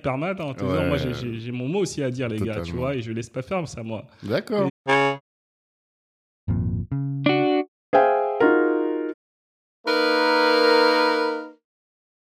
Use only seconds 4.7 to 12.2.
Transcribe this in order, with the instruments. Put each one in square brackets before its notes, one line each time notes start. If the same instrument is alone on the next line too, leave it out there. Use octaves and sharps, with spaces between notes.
[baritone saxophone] C#3
[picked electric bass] G#1 F2 A#2
C#3
[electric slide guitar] D4 F#4
[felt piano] G#4 C5 E5 F5 G5 G#5
D#4 F4 F#4 G#4 A#4
[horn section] A#3 D#4 A#4 B4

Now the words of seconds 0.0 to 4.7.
Hein, te disant, Ouais. moi j'ai, j'ai, j'ai mon mot aussi à dire, les gars, tu vois, et je laisse pas faire ça, moi. D'accord.